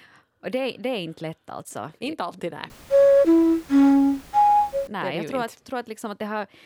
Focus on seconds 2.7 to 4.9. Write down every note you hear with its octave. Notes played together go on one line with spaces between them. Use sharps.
C#5
E4
C#4
G#5
C#5